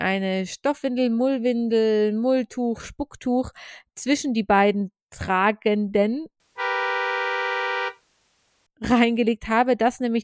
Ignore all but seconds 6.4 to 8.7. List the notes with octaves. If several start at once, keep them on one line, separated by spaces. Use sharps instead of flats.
G4 A#4 B4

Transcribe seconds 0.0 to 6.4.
eine Stoffwindel, Mullwindel, Mulltuch, Spucktuch zwischen die beiden Tragenden